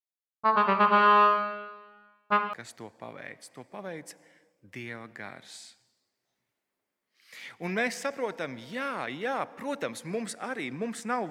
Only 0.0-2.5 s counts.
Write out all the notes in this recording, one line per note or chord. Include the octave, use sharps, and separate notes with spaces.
A3
G#3
G3
G#3
G#3
G#3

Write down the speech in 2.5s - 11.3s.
kas to paveic. To paveic Dieva gars. Un mēs saprotam, jā, jā, protams, mums arī mums nav